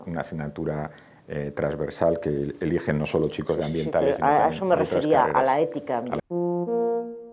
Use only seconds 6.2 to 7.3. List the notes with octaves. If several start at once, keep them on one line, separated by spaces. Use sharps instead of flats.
F3
A#3